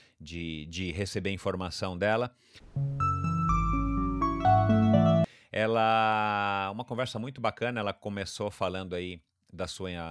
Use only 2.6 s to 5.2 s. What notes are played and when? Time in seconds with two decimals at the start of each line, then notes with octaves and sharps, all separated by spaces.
2.76 C#3
3.00 F#2 E6
3.24 E3 E6
3.48 G#1 D6
3.73 C#4
3.97 F#3
4.21 E4 C#6
4.40 E5
4.45 G#2 F#5
4.69 A3 E5
4.82 E5
4.94 E3 D5
5.06 E5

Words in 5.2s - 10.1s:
Ela, uma conversa muito bacana, ela começou falando aí da sua